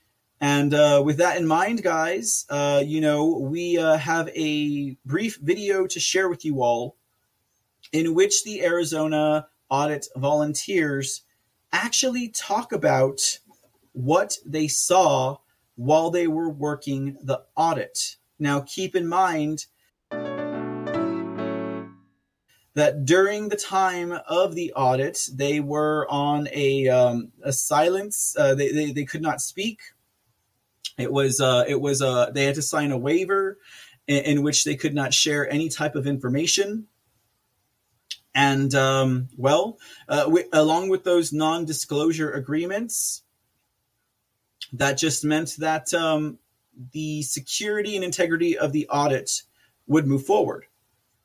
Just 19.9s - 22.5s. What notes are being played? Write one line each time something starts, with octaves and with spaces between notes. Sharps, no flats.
B2 A3 D4 D5
C#5
D4 D5
B2 A3 D4
D5
A2 F#3 A3 C#4 E4 E5
A2 F#3 A3 C#4